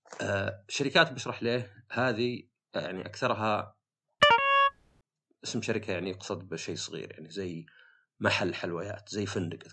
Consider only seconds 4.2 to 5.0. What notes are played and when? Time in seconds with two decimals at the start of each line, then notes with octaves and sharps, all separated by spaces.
4.23 D5
4.30 A#4
4.38 C#5